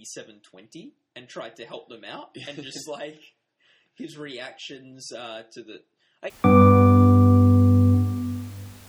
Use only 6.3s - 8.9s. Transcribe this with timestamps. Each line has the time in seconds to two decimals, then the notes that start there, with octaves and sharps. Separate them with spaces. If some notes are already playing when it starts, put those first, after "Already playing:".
6.44 G2 B3 D6